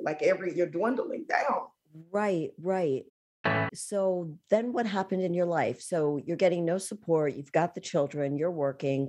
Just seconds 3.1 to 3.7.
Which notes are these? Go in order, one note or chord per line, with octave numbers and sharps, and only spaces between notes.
A2 E3 A3 C#4